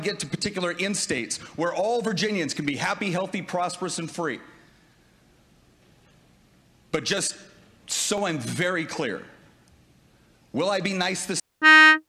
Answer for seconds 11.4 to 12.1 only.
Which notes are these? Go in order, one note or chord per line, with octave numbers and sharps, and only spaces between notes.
D#4